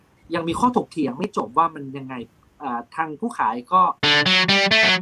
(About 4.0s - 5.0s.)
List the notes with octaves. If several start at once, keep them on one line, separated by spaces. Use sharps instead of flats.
D3
F#3
G3
A3
F#3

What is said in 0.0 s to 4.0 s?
ยังมีข้อถกเถียงไม่จบว่ามันยังไงอ่าทางผู้ขายก็